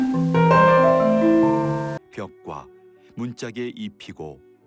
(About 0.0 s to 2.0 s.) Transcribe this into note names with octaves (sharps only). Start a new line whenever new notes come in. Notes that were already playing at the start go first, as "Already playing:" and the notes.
Already playing: C4
E3
E3 A#4
C5
G3
D5
C4
E5
A3
E4
D3
D3